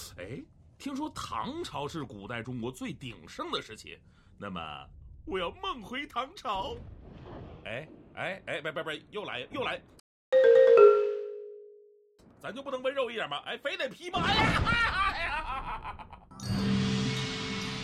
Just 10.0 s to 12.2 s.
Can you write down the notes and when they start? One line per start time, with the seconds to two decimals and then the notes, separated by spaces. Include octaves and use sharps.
10.33 C5
10.44 A#4
10.55 C5
10.67 A#4
10.77 G#4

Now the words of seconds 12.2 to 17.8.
咱就不能温柔一点吗？哎，非得劈吗？哎呀！